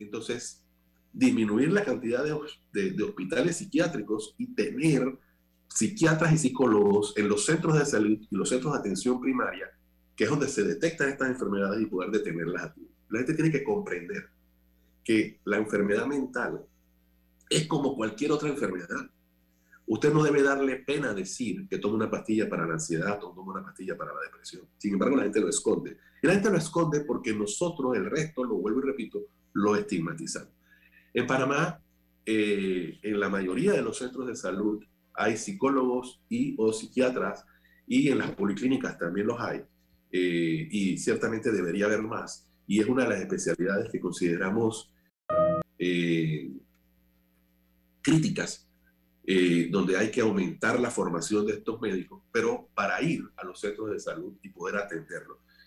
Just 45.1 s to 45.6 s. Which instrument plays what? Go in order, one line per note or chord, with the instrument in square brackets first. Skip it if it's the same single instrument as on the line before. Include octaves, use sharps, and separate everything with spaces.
[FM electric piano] F2 C3 E3 D#5